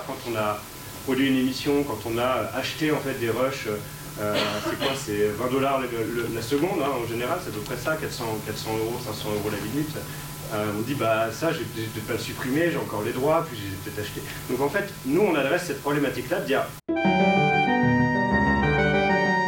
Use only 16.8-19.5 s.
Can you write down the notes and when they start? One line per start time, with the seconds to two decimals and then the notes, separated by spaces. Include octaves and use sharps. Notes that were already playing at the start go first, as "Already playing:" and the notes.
16.88 E4
16.96 G5
17.05 F#3
17.20 G3
17.36 D3
17.52 F#4
17.67 B3 A#5
17.83 B2
17.99 B2
18.15 G3
18.31 C#2
18.46 C#2
18.62 D3 G5
18.78 G3 F#5
18.93 G3 G5
19.09 F#3 A#5
19.25 F#3